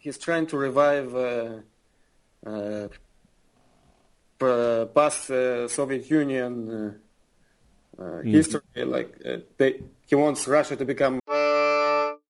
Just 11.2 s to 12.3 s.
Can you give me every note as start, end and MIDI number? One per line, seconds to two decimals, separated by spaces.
11.30 12.09 62
11.30 12.09 69
11.30 12.09 86